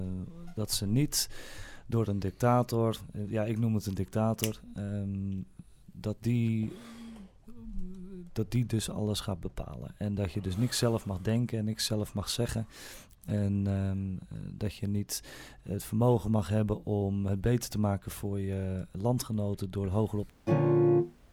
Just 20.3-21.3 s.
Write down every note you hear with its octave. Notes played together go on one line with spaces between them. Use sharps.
A#2 D3 F3 F#3 C#4 F4